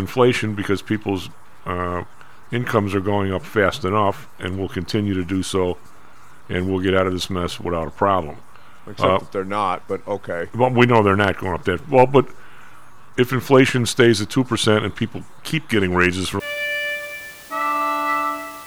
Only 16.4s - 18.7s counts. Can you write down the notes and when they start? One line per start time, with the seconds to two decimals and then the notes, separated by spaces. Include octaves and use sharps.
16.41 D5
17.52 D4 E5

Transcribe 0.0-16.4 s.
inflation because people's uh, incomes are going up fast enough and will continue to do so, and we'll get out of this mess without a problem. Except Uh, that they're not, but okay. well, we know they're not going up that well, but if inflation stays at two percent and people keep getting raises for